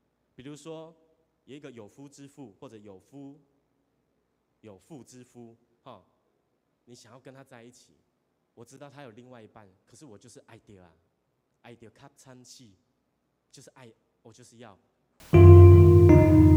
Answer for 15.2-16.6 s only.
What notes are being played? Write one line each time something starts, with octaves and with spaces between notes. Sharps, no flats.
F#2 D#3 F4
G#2 D#3
F2 C#3 D#4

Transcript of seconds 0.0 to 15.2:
比如说，有一个有夫之妇，或者有夫有妇之夫。哈，你想要跟他在一起，我知道他有另外一半，可是我就是爱掉啊，爱掉卡餐戏，就是爱，我就是要，